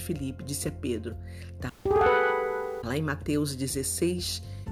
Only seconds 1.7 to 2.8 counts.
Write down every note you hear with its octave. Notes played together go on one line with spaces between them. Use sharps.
G4
G#4
A4
F#5
B4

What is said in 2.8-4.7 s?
lá em Mateus 16,